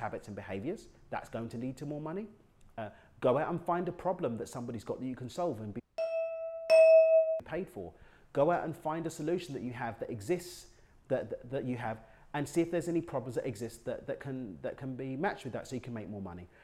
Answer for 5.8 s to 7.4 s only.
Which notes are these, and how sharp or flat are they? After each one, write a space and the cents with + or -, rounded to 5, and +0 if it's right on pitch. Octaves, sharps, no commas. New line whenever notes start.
E5 -10
E5 -35